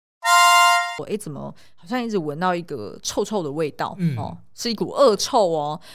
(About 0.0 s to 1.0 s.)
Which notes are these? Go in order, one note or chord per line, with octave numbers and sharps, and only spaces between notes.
F5 A#5 C6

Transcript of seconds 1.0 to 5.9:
哎，怎么好像一直闻到一个臭臭的味道？嗯、哦，是一股恶臭哦。